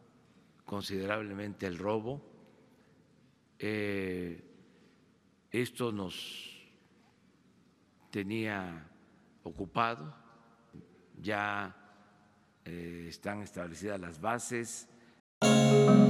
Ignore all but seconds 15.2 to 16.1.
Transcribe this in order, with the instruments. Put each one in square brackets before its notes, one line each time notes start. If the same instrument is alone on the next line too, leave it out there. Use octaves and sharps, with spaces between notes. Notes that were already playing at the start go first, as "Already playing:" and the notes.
[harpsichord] C#2 C4 C#5 [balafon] A3
[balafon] G#4
F#3 G#3 B3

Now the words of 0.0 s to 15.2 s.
considerablemente el robo. Eh, esto nos tenía ocupado, ya eh, están establecidas las bases,